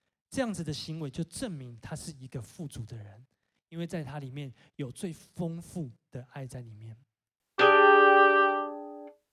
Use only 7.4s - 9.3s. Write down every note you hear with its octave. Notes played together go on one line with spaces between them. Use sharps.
D4 G4 G#4 G5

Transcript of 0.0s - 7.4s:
这样子的行为就证明他是一个富足的人，因为在他里面有最丰富的爱在里面。